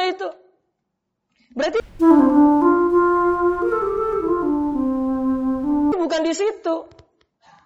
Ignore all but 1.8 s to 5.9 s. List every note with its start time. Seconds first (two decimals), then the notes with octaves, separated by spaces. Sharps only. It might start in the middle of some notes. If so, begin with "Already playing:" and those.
2.00 E4
2.11 D4
2.19 C4
2.30 D4
2.62 F4
2.91 F4
3.62 A#4
3.72 A4
3.82 G4
3.97 A4
4.13 G4
4.21 E4
4.28 F4
4.42 D4
4.73 C4
5.64 D4